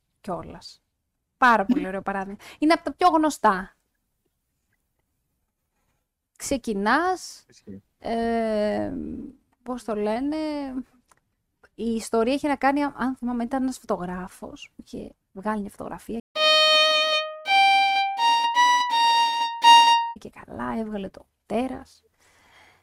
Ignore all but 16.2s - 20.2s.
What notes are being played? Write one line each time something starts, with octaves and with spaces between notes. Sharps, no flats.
D#5
G5
A#5
B5
A#5
A#5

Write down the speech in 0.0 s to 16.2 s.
κιόλας. Πάρα πολύ ωραίο παράδειγμα. Είναι από τα πιο γνωστά. Ξεκινάς, Ισχύει. ε, πώς το λένε, η ιστορία είχε να κάνει, αν θυμάμαι, ήταν ένας φωτογράφος που είχε βγάλει μια φωτογραφία